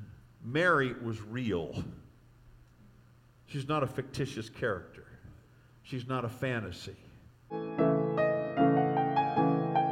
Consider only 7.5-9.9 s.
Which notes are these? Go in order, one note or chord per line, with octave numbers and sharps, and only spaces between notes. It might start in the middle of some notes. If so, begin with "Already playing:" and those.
Already playing: E3 A3 G#5
C#3 E3 A3 E5
D#5
C#3 E3 A3 F5
F#5
G5
G#5
C#3 E3 A3 G#5
G5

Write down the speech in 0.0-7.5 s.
Mary was real. She's not a fictitious character. She's not a fantasy.